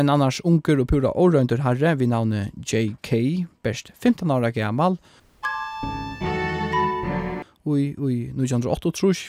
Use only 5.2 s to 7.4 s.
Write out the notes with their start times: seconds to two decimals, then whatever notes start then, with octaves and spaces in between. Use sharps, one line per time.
5.43 A5 C6 D6 G#6
5.83 G#1 C#2 C#3
6.21 E2 D#3 F#3 G#3 F#4 A4
6.72 B5 A#6
7.03 E1 D3 F3 F#3 A#3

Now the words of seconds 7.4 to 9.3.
og i 1908